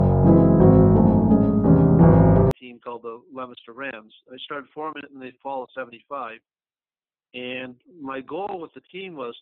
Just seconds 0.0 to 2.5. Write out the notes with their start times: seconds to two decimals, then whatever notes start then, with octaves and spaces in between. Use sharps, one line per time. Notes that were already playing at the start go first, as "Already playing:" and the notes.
Already playing: F#1 F#2 C#3
0.24 F#2 E3 G#3 C4 E4
0.59 G#1 G#2 E3 C4 F#4
0.94 F#2 D#3 A3
1.29 A2 G#3 C#4 G#4
1.64 E2 C3 D#3 G#3 C#4
1.99 G#1 F#2 E3
2.36 C3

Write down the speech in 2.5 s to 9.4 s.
team called the Leominster Rams. I started forming it in the fall of '75, and my goal with the team was